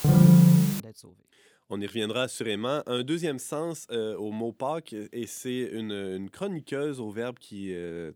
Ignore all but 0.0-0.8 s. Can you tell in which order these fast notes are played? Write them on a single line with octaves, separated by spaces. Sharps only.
D3 F3 G3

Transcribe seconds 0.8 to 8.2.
d'être sauvé. On y reviendra assurément. Un deuxième sens euh, au mot Pâques, et c'est une, chroniqueuse au verbe qui euh,